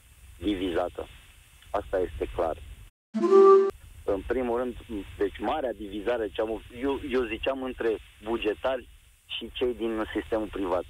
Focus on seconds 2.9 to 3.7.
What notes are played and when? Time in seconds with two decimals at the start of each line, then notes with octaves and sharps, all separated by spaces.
3.14 A3
3.22 F4
3.29 G4